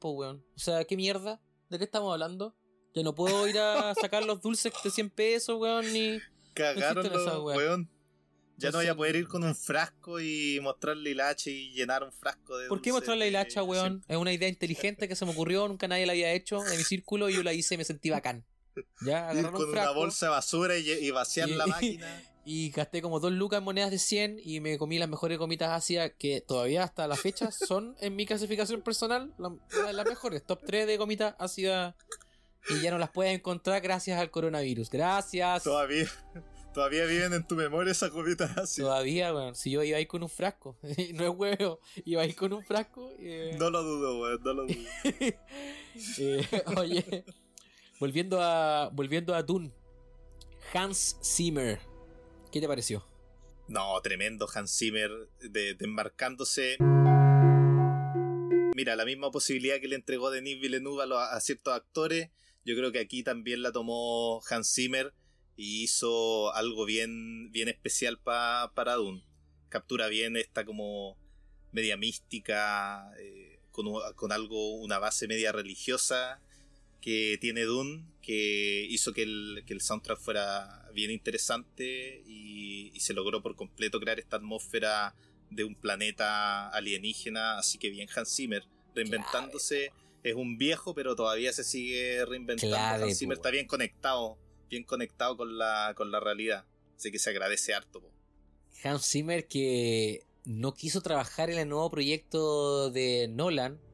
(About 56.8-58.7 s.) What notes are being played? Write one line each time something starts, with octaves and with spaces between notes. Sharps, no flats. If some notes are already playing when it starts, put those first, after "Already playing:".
Already playing: C#3 F4
F#5
F4
F#5
F4
F4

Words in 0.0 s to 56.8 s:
pues, weón. O sea, ¿qué mierda? ¿De qué estamos hablando? Ya no puedo ir a sacar los dulces de 100 pesos, weón, ni... Cagaron los weón. Ya no voy a poder ir con un frasco y mostrarle hilacha y llenar un frasco de ¿Por qué dulce mostrar la de- hilacha, weón? Es una idea inteligente que se me ocurrió, nunca nadie la había hecho en mi círculo y yo la hice y me sentí bacán. Ya, Ir con un una bolsa de basura y, y vaciar Y- la máquina. y gasté como dos lucas en monedas de 100 y me comí las mejores gomitas ácidas que todavía hasta la fecha son en mi clasificación personal la- una de las mejores, top 3 de gomitas ácidas y ya no las puedes encontrar gracias al coronavirus. Gracias. Todavía, todavía viven en tu memoria esas gomitas así. Todavía, weón. Si yo iba ahí con un frasco, no es huevo, iba ahí con un frasco. eh, No lo dudo, weón, no lo dudo. Eh, oye, volviendo a volviendo a Dune, Hans Zimmer, ¿qué te pareció? No, tremendo Hans Zimmer de, desembarcándose.